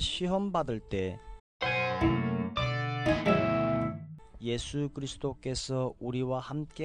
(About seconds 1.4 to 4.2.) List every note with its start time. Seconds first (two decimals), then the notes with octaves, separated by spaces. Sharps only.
1.62 F#2 B2 C5 F#5 G#5
2.01 C3 A3 A#3 C#4 E4
2.57 B2 D3 E3 D5 D6
3.06 A#2 D#3 E3 A3 D#4 G#5
3.26 D2 B2 F#3 G#3 A3 E4 E5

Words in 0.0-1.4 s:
시험 받을 때